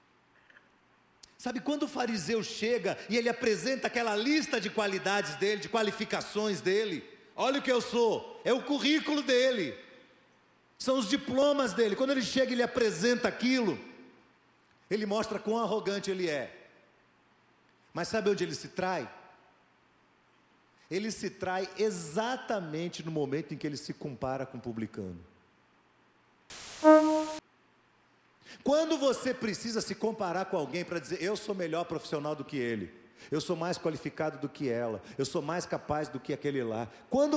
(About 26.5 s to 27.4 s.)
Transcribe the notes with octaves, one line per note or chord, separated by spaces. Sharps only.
D#4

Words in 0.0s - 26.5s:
Sabe quando o fariseu chega e ele apresenta aquela lista de qualidades dele, de qualificações dele? Olha o que eu sou, é o currículo dele, são os diplomas dele. Quando ele chega e ele apresenta aquilo, ele mostra quão arrogante ele é. Mas sabe onde ele se trai? Ele se trai exatamente no momento em que ele se compara com o publicano.